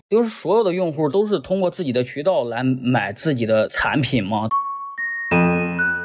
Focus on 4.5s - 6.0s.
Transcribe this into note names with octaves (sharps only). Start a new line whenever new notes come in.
C#6
A#6
F2 D#7 E7
F#6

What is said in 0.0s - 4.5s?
就是所有的用户都是通过自己的渠道来买自己的产品吗？